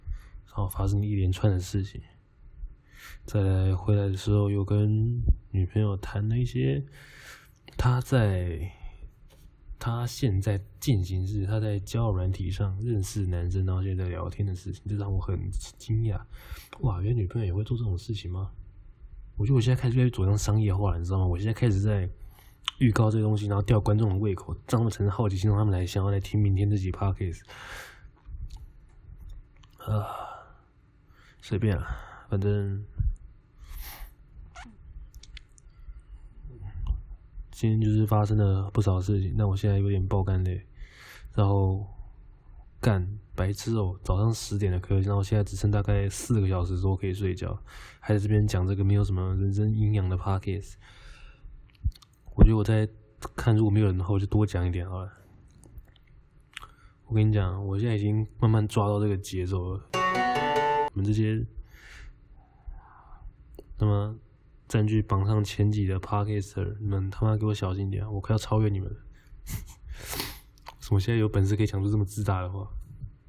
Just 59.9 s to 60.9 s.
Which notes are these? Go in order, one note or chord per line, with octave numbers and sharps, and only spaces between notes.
F#3
B3
D3
D3